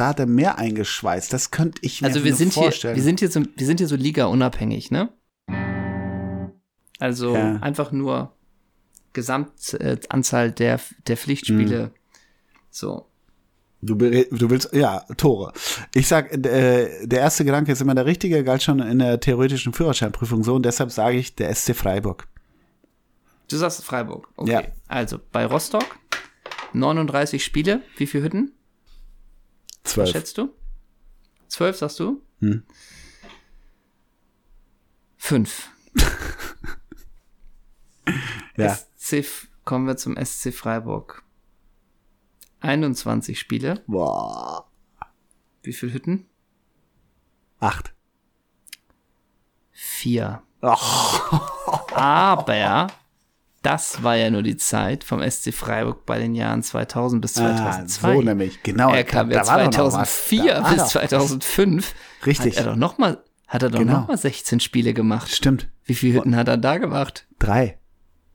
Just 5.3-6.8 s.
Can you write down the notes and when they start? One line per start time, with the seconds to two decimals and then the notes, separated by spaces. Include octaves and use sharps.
5.48 F#2 A#2 G3